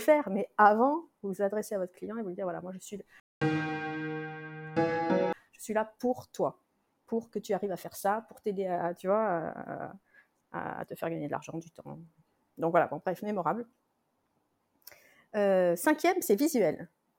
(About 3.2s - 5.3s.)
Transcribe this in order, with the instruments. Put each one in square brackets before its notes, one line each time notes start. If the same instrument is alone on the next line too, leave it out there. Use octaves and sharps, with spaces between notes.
[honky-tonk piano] D#3
E3
F#3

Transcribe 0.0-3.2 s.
faire, mais avant, vous vous adressez à votre client et vous lui dites voilà, moi je suis,